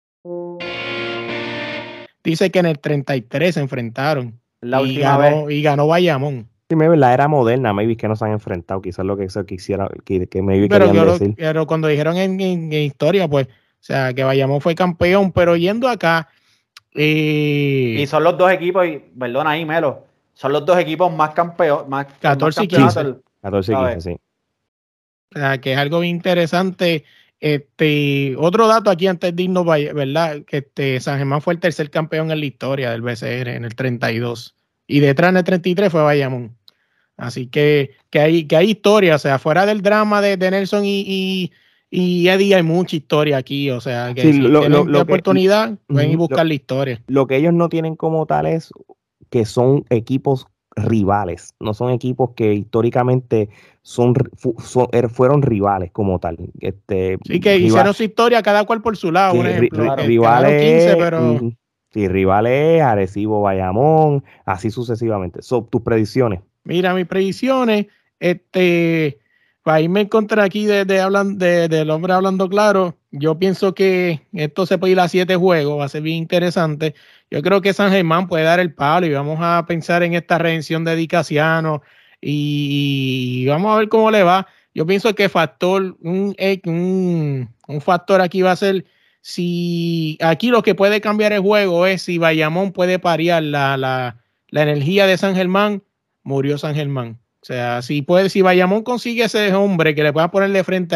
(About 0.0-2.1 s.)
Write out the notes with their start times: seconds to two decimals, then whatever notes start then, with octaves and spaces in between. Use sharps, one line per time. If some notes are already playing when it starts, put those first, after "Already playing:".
0.25 F3
0.62 A#2 C#4 F4
1.30 D4 D#4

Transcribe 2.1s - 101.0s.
dice que en el 33 se enfrentaron. La y, última ganó, vez. y ganó Bayamón. Sí, maybe la era moderna, maybe que no se han enfrentado, quizás lo que eso quisiera, que, que maybe Pero, querían lo- decir. pero cuando dijeron en, en- en historia, pues, o sea, que Bayamón fue campeón, pero yendo acá, eh, Y son los dos equipos, y perdona ahí, Melo, son los dos equipos más campeones, más, 14 y más campeonatos. 14 y a 15, ver. sí. o sea, que es algo bien interesante. Este, otro dato aquí antes de irnos, ¿verdad? Que este, San Germán fue el tercer campeón en la historia del BCR en el 32. Y detrás en el 33 fue Bayamón. Así que, que, hay, que hay historia, o sea, fuera del drama de, de Nelson y, y, y Eddie hay mucha historia aquí, o sea, que Sí, si lo- que- oportunidad, pueden ir Ujú, buscar lo- la historia. Lo que ellos no tienen como tal es que son equipos rivales, no son equipos que históricamente son, er- fueron rivales como tal. Este, Sí, que rival- hicieron su historia cada cual por su lado. sí, ejemplo, que rivales, ganaron 15, pero ujú, sí, rivales, Arecibo, Bayamón, así sucesivamente. So, tus predicciones. Mira mis predicciones. Este, para irme contra aquí de, de del hombre hablando claro, yo pienso que esto se puede ir a siete juegos, va a ser bien interesante. Yo creo que San Germán puede dar el palo y vamos a pensar en esta redención de Dicasiano y, vamos a ver cómo le va. Yo pienso que factor, un, un, un factor aquí va a ser si aquí lo que puede cambiar el juego es si Bayamón puede parear la, la, la energía de San Germán, murió San Germán. O sea, si puede, si Bayamón consigue ese hombre que le pueda poner de frente